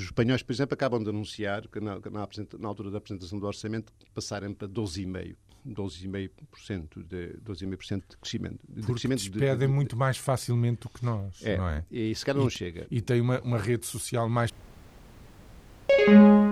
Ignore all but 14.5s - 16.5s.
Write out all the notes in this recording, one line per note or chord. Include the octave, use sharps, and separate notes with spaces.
C#5
G#4
G#3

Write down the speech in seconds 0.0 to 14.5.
Os espanhóis, por exemplo, acabam de anunciar que na, na, altura da apresentação do orçamento passarem para 12,5%. 12,5% de, 12 de crescimento. De Porque crescimento despedem de, muito mais facilmente do que nós, é, não é? E se calhar não chega. E tem uma, uma rede social mais